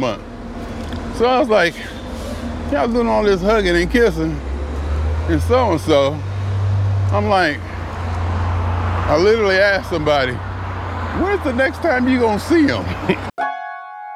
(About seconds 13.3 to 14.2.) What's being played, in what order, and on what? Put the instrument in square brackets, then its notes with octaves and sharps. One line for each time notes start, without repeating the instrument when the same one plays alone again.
[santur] F5 F#5 G#5 C#6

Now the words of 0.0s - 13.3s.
months. So I was like, y'all doing all this hugging and kissing and so and so. I'm like, I literally asked somebody, when's the next time you gonna see him?